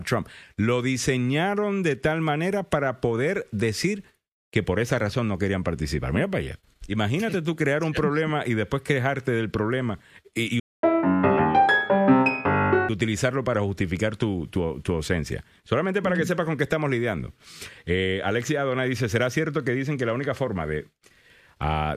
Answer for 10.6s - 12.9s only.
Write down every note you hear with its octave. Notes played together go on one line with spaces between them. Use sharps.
E4
F#2
C2
D#2
G5
G#6
G3
C3
D#7
G1
F#4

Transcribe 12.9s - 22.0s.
utilizarlo para justificar tu, ausencia. Solamente para que sepas con qué estamos lidiando. Eh, Alexia Adonai dice, ¿será cierto que dicen que la única forma de, ah,